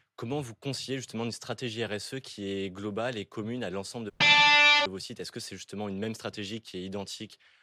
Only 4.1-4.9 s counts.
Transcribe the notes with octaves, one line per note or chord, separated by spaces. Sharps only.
D4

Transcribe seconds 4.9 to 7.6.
vos sites? Est-ce que c'est justement une même stratégie qui est identique